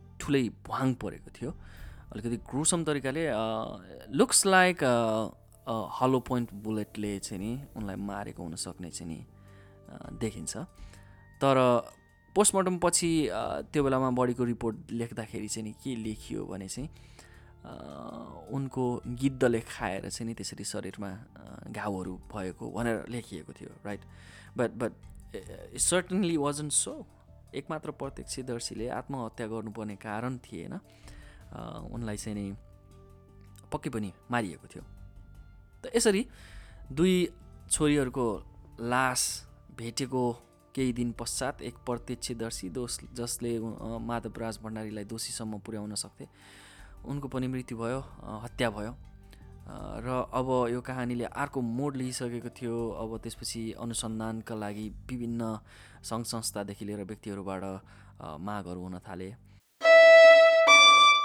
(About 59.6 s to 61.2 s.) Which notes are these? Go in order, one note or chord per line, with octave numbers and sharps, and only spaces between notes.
E5
D6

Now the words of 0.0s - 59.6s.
ठुलै भुवाङ परेको थियो। अलिकति ग्रुसम तरिकाले लुक्स लाइक हलो पोइन्ट बुलेटले चाहिँ नि उनलाई मारेको हुनसक्ने चाहिँ नि देखिन्छ। तर पोस्टमार्टम पछि त्यो बेलामा बडीको रिपोर्ट लेख्दाखेरि चाहिँ नि के लेखियो भने चाहिँ उनको गिद्धले खाएर चाहिँ नि त्यसरी शरीरमा घाउहरू भएको भनेर लेखिएको थियो right but but certainly wasn't so एकमात्र प्रत्यक्षदर्शीले आत्महत्या गर्नुपर्ने कारण थिएन। उनलाई चाहिँ नि पक्कै पनि मारिएको थियो। त यसरी दुई छोरीहरूको लास भेटेको केही दिन पश्चात एक प्रत्यक्षदर्शी दोष जसले माधवराज भण्डारीलाई दोषीसम्म पुर्याउन सक्थे। उनको पनि मृत्यु भयो हत्या भयो। र अब यो कहानीले अर्को मोड लिइसकेको थियो। अब त्यसपछि अनुसन्धानका लागि विभिन्न सङ्घ संस्थादेखि लिएर व्यक्तिहरूबाट मागहरू हुन थाले।